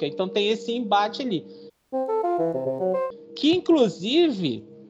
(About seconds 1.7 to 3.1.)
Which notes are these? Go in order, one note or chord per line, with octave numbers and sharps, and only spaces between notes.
C4
A4
F4
E3
C3
C3
F#3
C5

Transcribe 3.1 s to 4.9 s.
Que, inclusive,